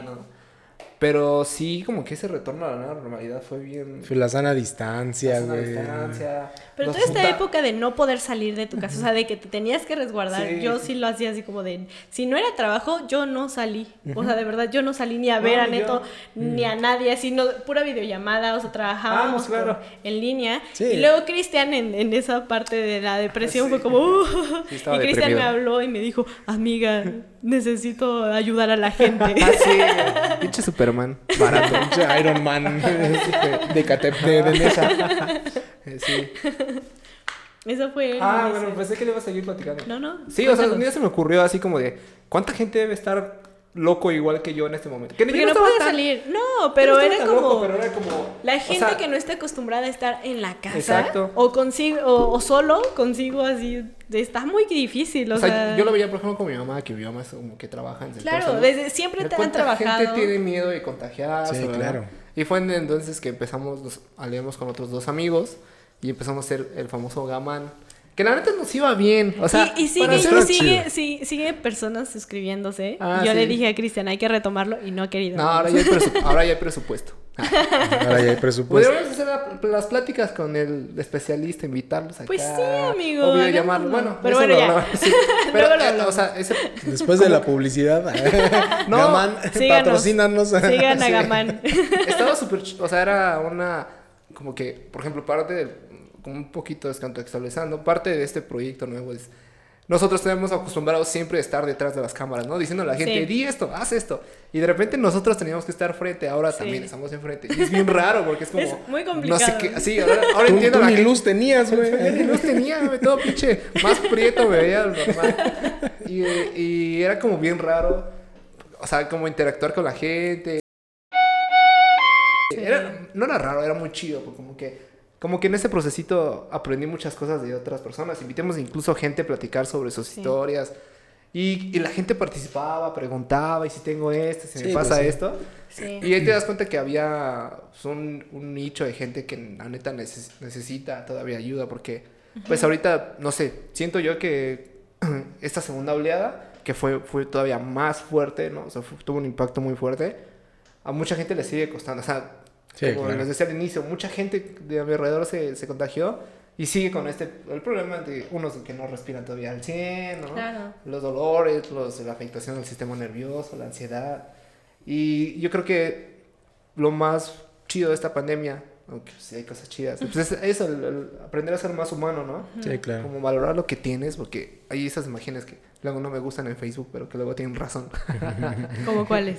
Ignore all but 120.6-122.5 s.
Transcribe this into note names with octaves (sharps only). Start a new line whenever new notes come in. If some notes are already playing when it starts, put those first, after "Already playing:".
F#5
F#5
C6 C#6